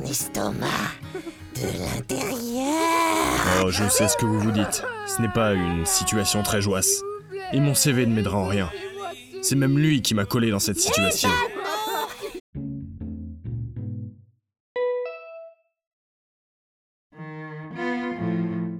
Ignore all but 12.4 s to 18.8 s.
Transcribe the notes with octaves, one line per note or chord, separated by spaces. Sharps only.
C2 C#3 A3 C#4
F1
E2 A3 C4 D4
G#1 C#2 A#2
G#2 B2
B4
E5
D#3
B3 F4
A2 F3